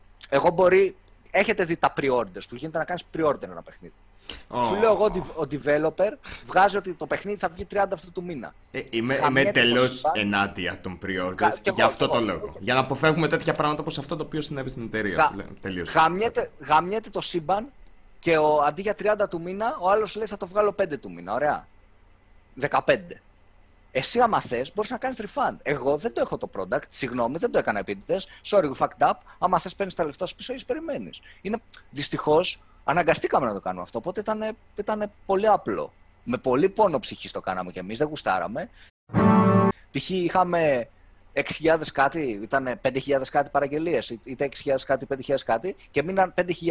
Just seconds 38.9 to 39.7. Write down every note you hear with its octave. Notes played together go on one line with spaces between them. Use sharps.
A2 F#3 G3 A3